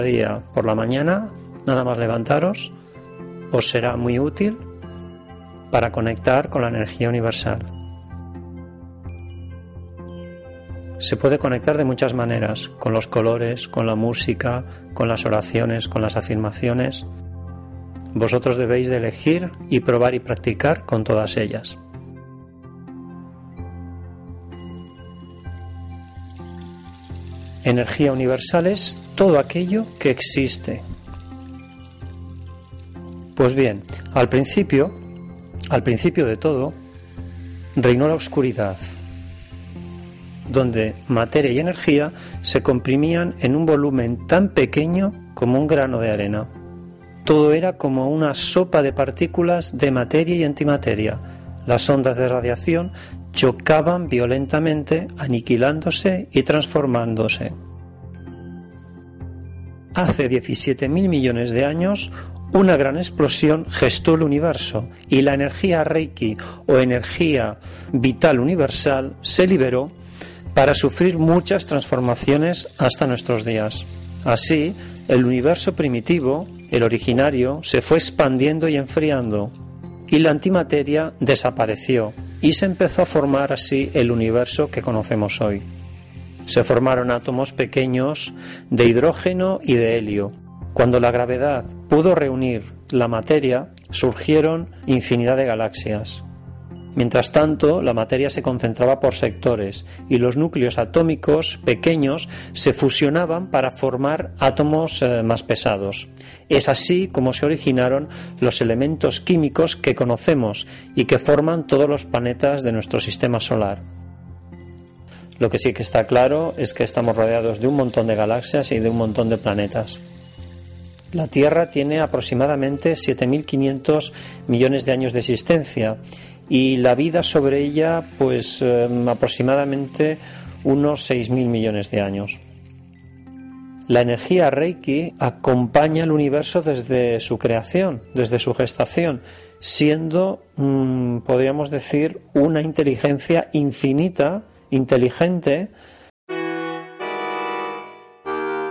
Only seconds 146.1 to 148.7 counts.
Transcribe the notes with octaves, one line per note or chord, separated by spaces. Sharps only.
E3 F#4
G2 D#3 G#3 E4 F#4 D5
D#2 G4